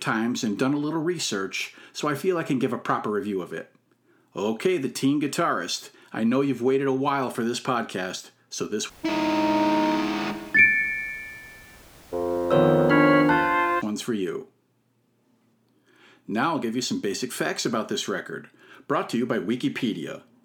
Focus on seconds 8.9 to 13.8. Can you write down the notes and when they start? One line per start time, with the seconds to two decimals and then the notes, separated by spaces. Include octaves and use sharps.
9.05 G#3 D#4 E4
10.54 A6 C#7 D7
12.12 F2
12.51 D#3 F3 B3 C5 C#5 E6
12.90 D4 C#5 B5 F6
13.29 F4 C5 A5 F#6